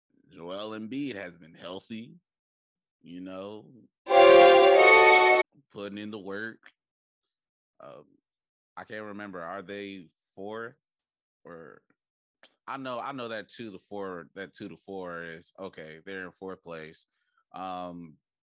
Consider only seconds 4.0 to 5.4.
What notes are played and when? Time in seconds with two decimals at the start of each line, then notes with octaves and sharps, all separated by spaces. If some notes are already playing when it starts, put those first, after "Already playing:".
4.11 F4 G4 C5 C#5 F5 G5
4.76 F#4 A4 D#5 C#7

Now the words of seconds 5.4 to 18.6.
putting in the work. Um, I can't remember. Are they fourth or I know I know that two to four that two to four is okay. They're in fourth place. Um,